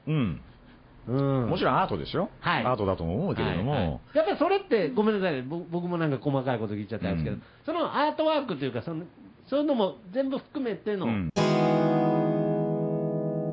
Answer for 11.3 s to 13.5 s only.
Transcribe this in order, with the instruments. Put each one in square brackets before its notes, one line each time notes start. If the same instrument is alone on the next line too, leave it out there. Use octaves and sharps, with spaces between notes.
[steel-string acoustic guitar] D#3 E3 G#3 B3 F#4 G#4